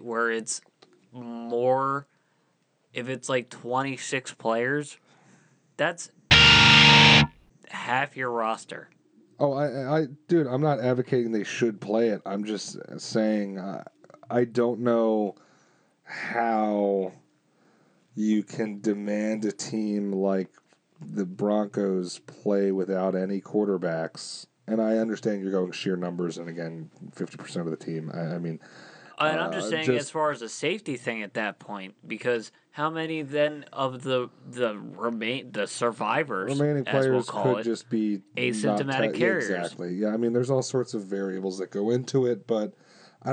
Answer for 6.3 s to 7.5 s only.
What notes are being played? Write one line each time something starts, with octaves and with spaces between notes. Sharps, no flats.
D2 A#4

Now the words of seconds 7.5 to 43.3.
half your roster. Oh, I, I, dude, I'm not advocating they should play it. I'm just saying uh, I don't know how you can demand a team like the Broncos play without any quarterbacks. And I understand you're going sheer numbers, and again, 50% of the team. I, I mean, And I'm Uh, just saying, just- as far as a safety thing at that point, because how many then of the the remain the survivors, remaining as we'll players call could it, just be asymptomatic te- carriers. Exactly. Yeah, I mean, there's all sorts of variables that go into it, but I